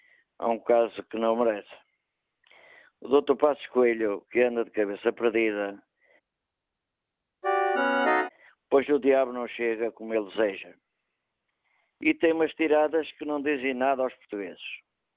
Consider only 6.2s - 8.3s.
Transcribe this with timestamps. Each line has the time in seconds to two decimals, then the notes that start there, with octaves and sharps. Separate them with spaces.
7.44 F#4 G4 D5
7.76 B3 C#4 F#5 F6 F#6
8.05 D#4 F#4 A4 D#5 F5